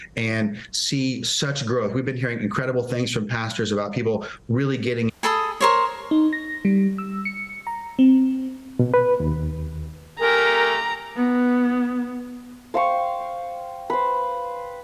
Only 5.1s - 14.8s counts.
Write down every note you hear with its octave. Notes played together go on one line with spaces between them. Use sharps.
G#4 A4 B5 D#6
A#4 C5 C#5
D#4
A#6
G3
E6
C#7
A#5
C4
B2
B4
D#2
A3 G4 A#4 G#5 A#5
B3
C5 F5 G5 C#6
B4 C5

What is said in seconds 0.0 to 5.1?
and see such growth we've been hearing incredible things from pastors about people really getting